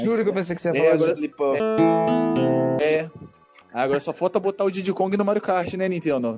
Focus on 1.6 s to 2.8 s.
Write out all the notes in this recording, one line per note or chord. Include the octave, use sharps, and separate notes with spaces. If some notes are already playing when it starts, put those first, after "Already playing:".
Already playing: A3
E3
B3
C3